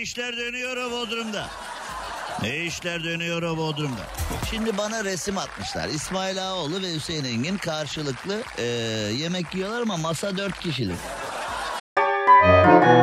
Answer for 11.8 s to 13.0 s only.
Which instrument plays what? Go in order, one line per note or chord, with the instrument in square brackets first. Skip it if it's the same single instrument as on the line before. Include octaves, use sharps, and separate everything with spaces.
[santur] G4 C#5 A5
B5
[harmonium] F#2 D#5
[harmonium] D3 F3 D#4 [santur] F4
[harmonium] B2 E3 G#5 [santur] F4